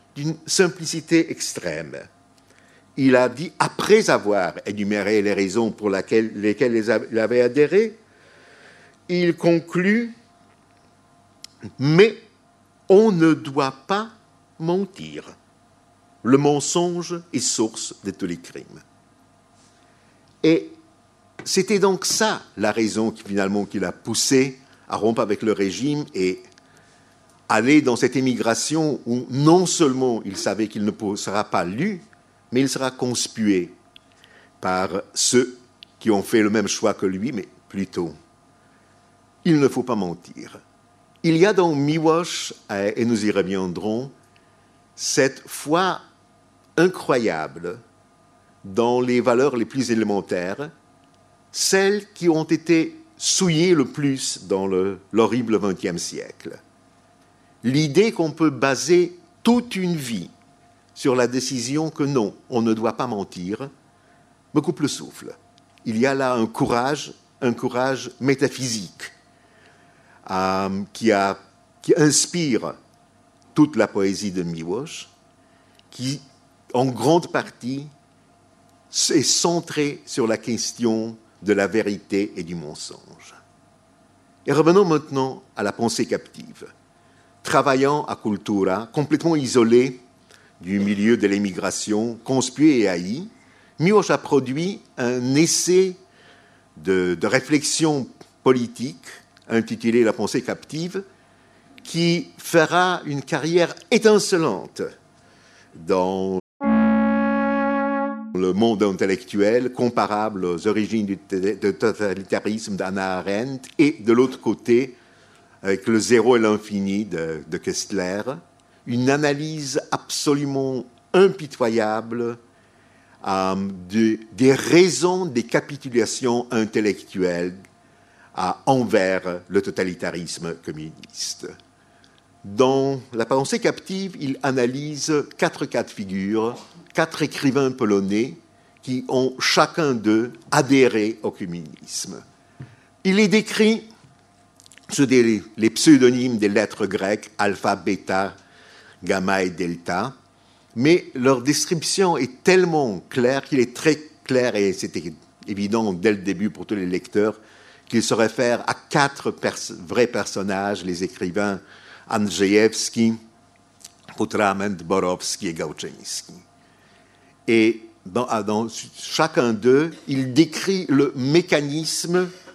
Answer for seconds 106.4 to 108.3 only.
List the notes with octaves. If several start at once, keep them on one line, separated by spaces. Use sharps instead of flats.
A3 C#4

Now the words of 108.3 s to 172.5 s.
le monde intellectuel, comparable aux origines du totalitarisme d'Anna Arendt, et de l'autre côté, avec le zéro et l'infini de, de, Kessler, une analyse absolument impitoyable euh, de, des raisons des capitulations intellectuelles euh, envers le totalitarisme communiste. Dans La pensée captive, il analyse quatre cas de figure, quatre écrivains polonais qui ont chacun d'eux adhéré au communisme. Il les décrit sous les pseudonymes des lettres grecques alpha, bêta, gamma et delta, mais leur description est tellement claire qu'il est très clair, et c'était évident dès le début pour tous les lecteurs, qu'il se réfère à quatre vrais personnages, les écrivains Andrzejewski, Putrament, Borowski et Gauczynski. Et ah, dans, chacun d'eux, il décrit le mécanisme